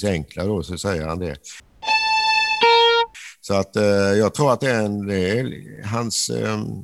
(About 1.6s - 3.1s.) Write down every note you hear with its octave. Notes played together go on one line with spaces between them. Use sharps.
A5
A#4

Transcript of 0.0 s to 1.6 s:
enkla då, så säger han det.